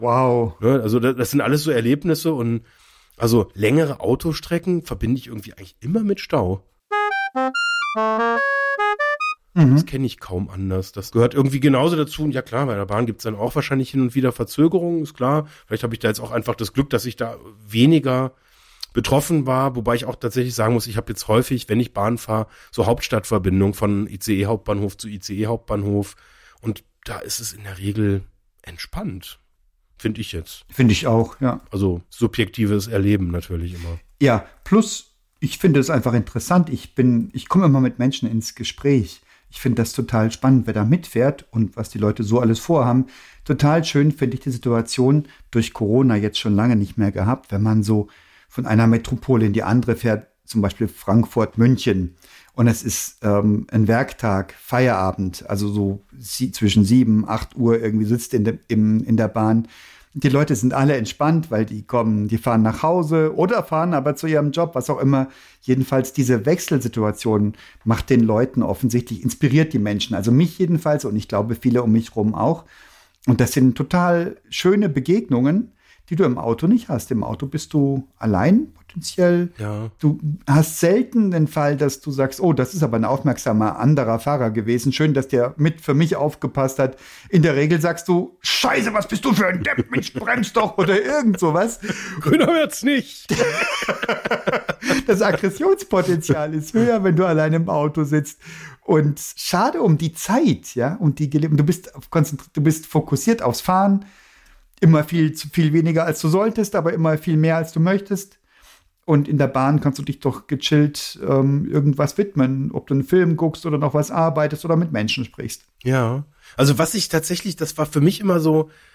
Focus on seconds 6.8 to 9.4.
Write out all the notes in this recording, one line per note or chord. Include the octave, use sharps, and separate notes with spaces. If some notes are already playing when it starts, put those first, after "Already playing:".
G#4
G5
C4
F6
D6
A3
A#3
C#5
G#4
D5
D#6